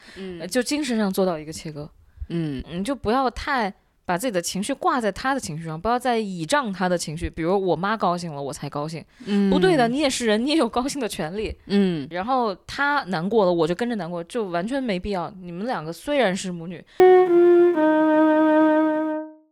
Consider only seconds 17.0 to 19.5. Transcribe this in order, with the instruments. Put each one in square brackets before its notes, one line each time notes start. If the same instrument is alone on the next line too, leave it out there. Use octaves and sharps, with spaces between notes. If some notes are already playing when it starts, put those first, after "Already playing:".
Already playing: [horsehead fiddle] F#4
F4
D#4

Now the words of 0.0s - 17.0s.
嗯，就精神上做到一个切割。嗯，你就不要太。把自己的情绪挂在他的情绪上，不要再倚仗他的情绪。比如我妈高兴了，我才高兴。嗯，不对的，你也是人，你也有高兴的权利。嗯，然后他难过了，我就跟着难过，就完全没必要。你们两个虽然是母女，